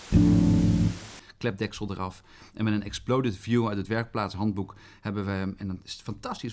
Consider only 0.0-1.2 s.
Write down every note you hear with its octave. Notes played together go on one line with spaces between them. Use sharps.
G#1 F2 A2 D4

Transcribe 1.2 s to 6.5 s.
klepdeksel eraf. En met een exploded view uit het werkplaatshandboek hebben we, en dan is het fantastisch